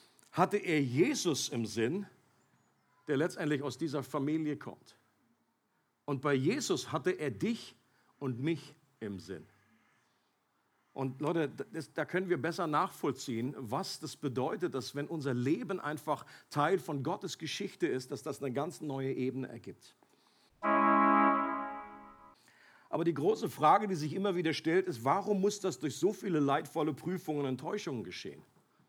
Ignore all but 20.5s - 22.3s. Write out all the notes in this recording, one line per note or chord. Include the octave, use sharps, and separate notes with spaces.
G#3 C#4 E4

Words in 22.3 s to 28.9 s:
Aber die große Frage, die sich immer wieder stellt, ist, warum muss das durch so viele leidvolle Prüfungen und Enttäuschungen geschehen?